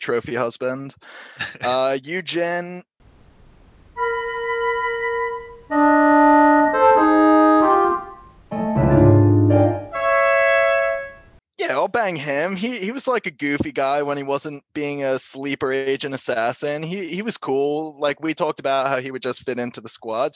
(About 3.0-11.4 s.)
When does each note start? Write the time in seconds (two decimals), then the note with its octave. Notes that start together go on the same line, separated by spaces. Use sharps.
3.98 A#4 B5
5.71 D4 D#5
6.73 A4 C5
6.96 D#4 G#4
7.61 F4 G4
8.51 A3 D#5 G#5
8.75 C#2 C3 B4 E5
8.90 G#2 D4 F4 A6
9.02 G#4
9.49 A#4 D5 D#5 F5 G5 G#5
9.94 C#5 E5